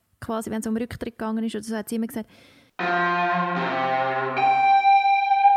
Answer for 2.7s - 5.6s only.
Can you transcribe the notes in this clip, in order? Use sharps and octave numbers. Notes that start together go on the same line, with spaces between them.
F3
C3
G5